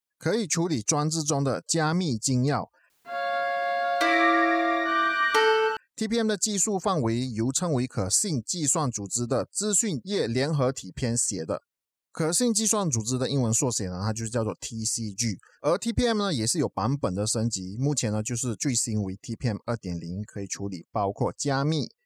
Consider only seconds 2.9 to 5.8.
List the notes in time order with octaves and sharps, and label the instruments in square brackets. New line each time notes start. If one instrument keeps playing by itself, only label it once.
[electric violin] C#5 F5
[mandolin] E4 [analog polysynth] D6 A#6
[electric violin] F#6 G6
[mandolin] A4